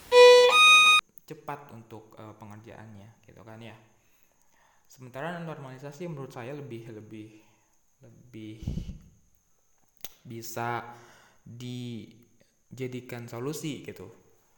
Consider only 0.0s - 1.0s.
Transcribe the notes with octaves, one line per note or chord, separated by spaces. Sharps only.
B4
D#6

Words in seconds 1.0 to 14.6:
cepat untuk uh, pengerjaannya gitu kan ya. Sementara normalisasi menurut saya lebih lebih lebih bisa dijadikan solusi gitu